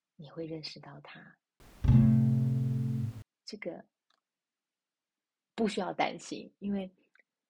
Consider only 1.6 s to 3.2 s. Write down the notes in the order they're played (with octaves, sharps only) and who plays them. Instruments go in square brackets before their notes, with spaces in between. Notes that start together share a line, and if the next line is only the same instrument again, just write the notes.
[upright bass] A2 C3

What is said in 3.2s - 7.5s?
这个不需要担心，因为